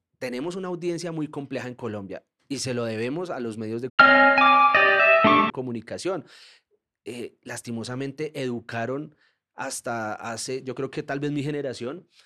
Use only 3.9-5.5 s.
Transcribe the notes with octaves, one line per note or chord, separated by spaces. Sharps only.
C4 C#5 D#5 G#5 F6
G#5 D6
G4 D5 D#5
E5
A3 D4 G4 C#6 D6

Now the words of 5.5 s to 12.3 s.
comunicación. Eh, lastimosamente educaron hasta hace, yo creo que tal vez mi generación,